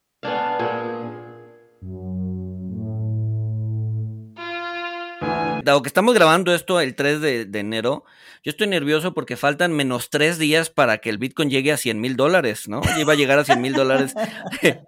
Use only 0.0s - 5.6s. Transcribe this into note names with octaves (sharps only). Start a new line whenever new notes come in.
B3 C#4 D4 F5
A#2 G#4
F#2
A2
F4
D2 E3 G#5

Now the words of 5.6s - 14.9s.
dado que estamos grabando esto el 3 de, enero, yo estoy nervioso porque faltan menos tres días para que el Bitcoin llegue a 100 mil dólares, ¿no? Iba a llegar a 100 mil dólares